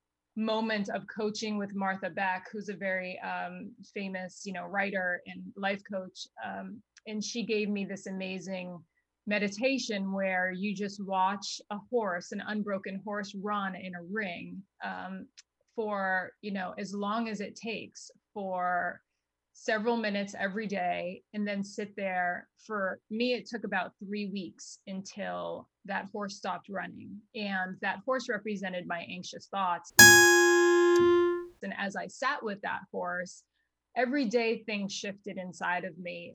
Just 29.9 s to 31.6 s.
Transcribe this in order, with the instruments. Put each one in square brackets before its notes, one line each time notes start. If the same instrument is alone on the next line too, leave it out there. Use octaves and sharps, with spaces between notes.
[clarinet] F4 [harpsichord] G#5